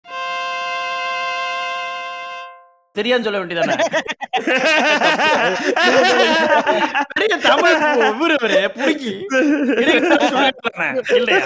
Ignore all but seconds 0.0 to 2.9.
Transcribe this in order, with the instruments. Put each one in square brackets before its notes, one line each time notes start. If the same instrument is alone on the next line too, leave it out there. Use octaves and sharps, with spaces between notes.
[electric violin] C5 F5